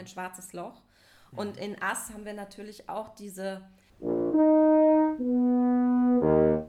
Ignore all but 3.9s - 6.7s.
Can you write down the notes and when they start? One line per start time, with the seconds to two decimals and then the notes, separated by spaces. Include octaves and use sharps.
4.02 A#1
4.33 D#4
5.20 B3
6.21 D#2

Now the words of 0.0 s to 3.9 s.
ein schwarzes Loch. Mhm. Und in Ass haben wir natürlich auch diese,